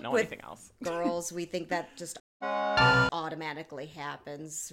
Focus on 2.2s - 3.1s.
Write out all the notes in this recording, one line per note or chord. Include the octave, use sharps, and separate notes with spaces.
G#3 C#4 F#5
B1 C3 B4 A5 D6 F6 A6